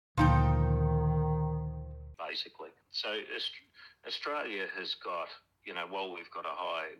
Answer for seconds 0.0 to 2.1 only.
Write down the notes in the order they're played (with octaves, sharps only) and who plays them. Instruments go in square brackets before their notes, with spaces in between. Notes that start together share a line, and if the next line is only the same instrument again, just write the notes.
[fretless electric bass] D2 A#2 [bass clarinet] D#3 [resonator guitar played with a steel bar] F3 D#4 G5